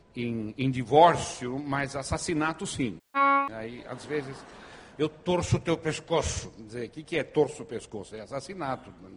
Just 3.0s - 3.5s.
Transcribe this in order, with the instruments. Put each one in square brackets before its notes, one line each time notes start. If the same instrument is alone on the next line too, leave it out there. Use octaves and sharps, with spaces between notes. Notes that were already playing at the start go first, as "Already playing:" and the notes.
[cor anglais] C#4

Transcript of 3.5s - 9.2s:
Aí, às vezes, eu torço o teu pescoço. Dizer, o que, que é torço o pescoço? É assassinato.